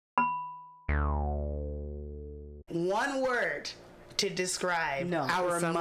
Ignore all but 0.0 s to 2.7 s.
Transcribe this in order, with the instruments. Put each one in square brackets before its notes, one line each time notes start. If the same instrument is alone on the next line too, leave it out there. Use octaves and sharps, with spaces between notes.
[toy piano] B5
[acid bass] D2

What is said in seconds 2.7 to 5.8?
One word to describe No. our summer?